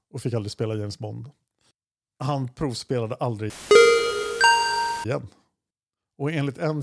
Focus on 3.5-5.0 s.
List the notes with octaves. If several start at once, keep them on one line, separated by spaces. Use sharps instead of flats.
G#4 A#4
A#5 G6